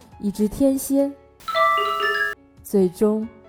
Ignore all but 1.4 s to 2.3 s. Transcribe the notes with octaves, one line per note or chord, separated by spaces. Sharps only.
E6
E5 D6
G#4
E6
G#4 A6
G#6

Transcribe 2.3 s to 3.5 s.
最终